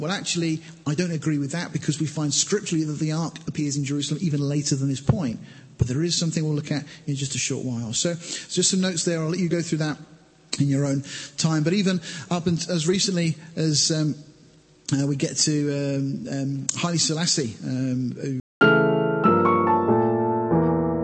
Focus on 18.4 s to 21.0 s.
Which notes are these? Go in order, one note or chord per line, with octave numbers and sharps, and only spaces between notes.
C#3 E3 A3 F6
G2 F3 A#3 E6
C#6
A5
A#2 A3
E2 E3 A#3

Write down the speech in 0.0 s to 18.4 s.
Well, actually, I don't agree with that because we find scripturally that the ark appears in Jerusalem even later than this point. But there is something we'll look at in just a short while. So, just some notes there. I'll let you go through that in your own time. But even up and as recently as um, uh, we get to um, um, Haile Selassie, um,